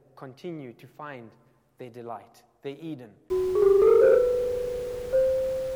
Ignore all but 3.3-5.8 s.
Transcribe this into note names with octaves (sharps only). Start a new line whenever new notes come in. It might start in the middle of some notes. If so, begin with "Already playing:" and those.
Already playing: F#4
G#4
G4
A4
A#4
C5
B4
C5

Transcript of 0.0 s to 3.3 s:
continue to find their delight, their Eden,